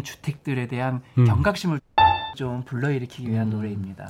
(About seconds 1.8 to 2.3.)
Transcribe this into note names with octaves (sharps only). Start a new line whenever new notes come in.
A5